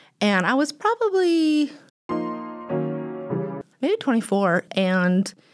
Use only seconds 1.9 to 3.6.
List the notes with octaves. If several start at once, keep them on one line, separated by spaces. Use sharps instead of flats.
F3 A#3 D#4 C6
D#3 F#3 A#3 C#4
C#3 E3 G3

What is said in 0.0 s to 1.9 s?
and I was probably